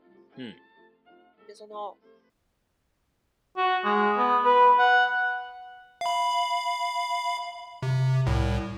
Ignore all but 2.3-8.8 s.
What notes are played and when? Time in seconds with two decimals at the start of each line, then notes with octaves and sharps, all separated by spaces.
3.57 F#4
3.84 G#3
4.18 B3
4.45 B4
4.79 F#5
6.01 F5 B5
7.83 C3
8.26 C2 A2